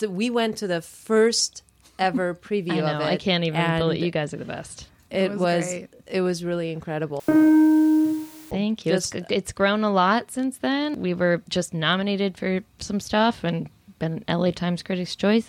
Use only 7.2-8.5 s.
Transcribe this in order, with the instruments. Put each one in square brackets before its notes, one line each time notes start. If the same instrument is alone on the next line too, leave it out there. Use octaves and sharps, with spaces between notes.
[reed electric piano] D#4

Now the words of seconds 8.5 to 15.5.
Thank you. Just, it's, it's grown a lot since then. We were just nominated for some stuff and been LA Times Critics' Choice.